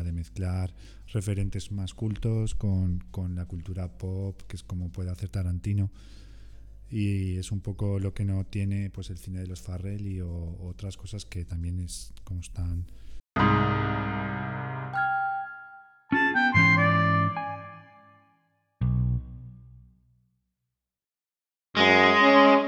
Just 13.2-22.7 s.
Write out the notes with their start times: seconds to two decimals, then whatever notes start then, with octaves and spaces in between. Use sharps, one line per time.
13.36 C2 G#2 B5 D#6
14.94 G5 F6 G#6
16.12 C#4 F4 G#4 A5
16.35 B3 G5
16.54 G#2 E3 C#4 C6
16.77 D5
17.37 G#5
18.81 B1
21.77 F#2 G#3
22.22 C#4